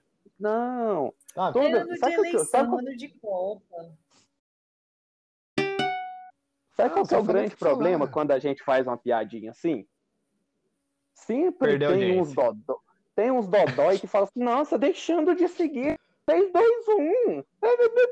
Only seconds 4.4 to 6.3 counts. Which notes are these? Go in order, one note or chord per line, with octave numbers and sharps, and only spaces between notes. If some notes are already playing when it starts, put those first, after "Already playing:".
G4
F#5